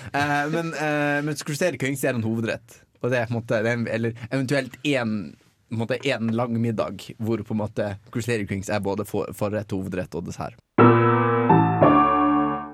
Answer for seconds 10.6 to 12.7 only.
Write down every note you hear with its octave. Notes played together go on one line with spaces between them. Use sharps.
A#2 B3 A#4 E6
A1 A5
D2 C#5 D6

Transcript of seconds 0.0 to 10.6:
Uh, men uh, mens Crusader Kings er en hovedrett. Og det er på en måte det er, en- Eller eventuelt én på en måte en lang middag hvor på en måte Crusader Kings er både for- forrett, hovedrett og dessert.